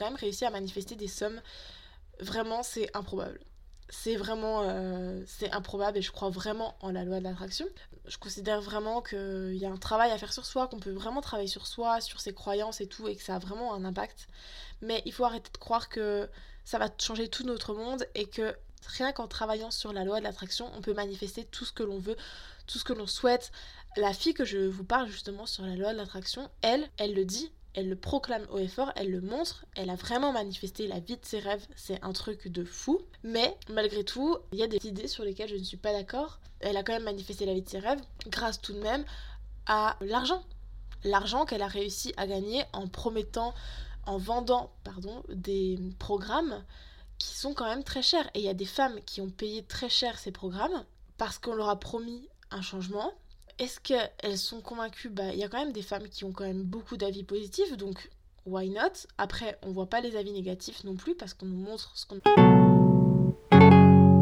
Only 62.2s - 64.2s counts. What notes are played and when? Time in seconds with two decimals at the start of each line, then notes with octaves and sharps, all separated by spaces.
62.26 G#4
62.37 C#2 B2 F#3 A4
63.52 F#2 C#3 F#3 G#4
63.61 A4
63.71 G#4